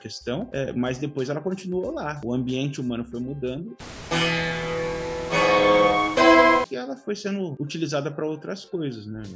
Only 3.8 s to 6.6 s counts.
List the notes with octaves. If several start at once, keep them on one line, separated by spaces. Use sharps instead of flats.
B2 E3
E2 G#2 B2 F#3 C#6
B3 E4 B4 C5 C6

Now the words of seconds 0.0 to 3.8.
questão, é, mas depois ela continuou lá. O ambiente humano foi mudando